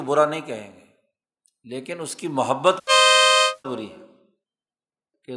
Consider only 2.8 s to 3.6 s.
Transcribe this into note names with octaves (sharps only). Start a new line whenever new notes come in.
C5 D#5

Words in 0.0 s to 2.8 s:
برا نہیں کہیں گے۔ لیکن اس کی محبت